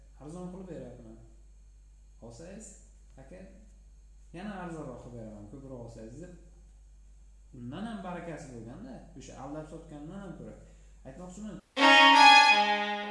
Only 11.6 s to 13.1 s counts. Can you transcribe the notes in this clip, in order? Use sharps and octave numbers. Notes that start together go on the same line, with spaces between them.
C#4 D#4
D4 G#5
G#3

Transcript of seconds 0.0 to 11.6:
arzon qilib beryapman. Olsangiz aka yana arzonroq qilib beraman ko'proq olsangiz deb. Undan ham barakasi bo'lganda o'sha aldab sotgandan ham ko'ra. Aytmoqchiman